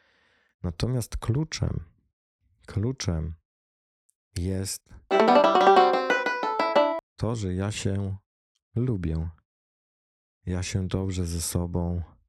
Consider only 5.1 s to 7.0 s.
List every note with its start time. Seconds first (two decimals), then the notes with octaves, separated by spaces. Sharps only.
5.11 G3 E4
5.20 A3
5.28 G3 B3
5.35 D4
5.44 G3 E4
5.55 F#4
5.61 G3
5.67 G4
5.76 C4 F#4
5.93 C4
6.10 B4
6.26 B4
6.43 A4
6.59 E4
6.76 D4 E4